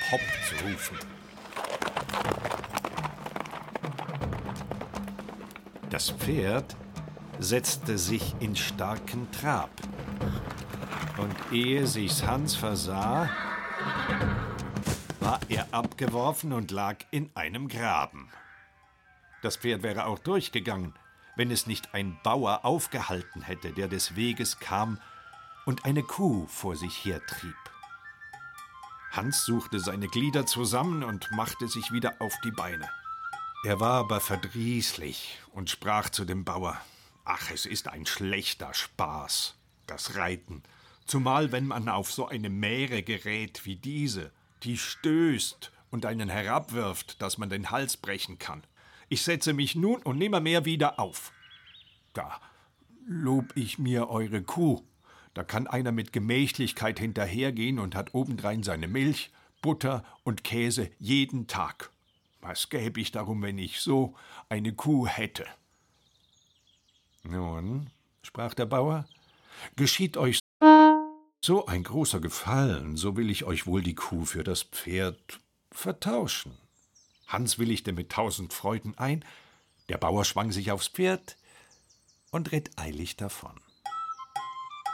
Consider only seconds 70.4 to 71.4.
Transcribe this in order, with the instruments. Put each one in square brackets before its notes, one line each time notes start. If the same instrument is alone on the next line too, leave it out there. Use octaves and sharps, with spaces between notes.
[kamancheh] D#4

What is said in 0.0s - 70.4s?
hopp zu rufen. Das Pferd setzte sich in starken Trab. Und ehe sich's Hans versah, war er abgeworfen und lag in einem Graben. Das Pferd wäre auch durchgegangen, wenn es nicht ein Bauer aufgehalten hätte, der des Weges kam und eine Kuh vor sich hertrieb. Hans suchte seine Glieder zusammen und machte sich wieder auf die Beine. Er war aber verdrießlich und sprach zu dem Bauer Ach, es ist ein schlechter Spaß, das Reiten, zumal wenn man auf so eine Mähre gerät wie diese, die stößt und einen herabwirft, dass man den Hals brechen kann. Ich setze mich nun und nimmermehr wieder auf. Da lob ich mir eure Kuh. Da kann einer mit Gemächlichkeit hinterhergehen und hat obendrein seine Milch, Butter und Käse jeden Tag. Was gäbe ich darum, wenn ich so eine Kuh hätte? Nun, sprach der Bauer, geschieht euch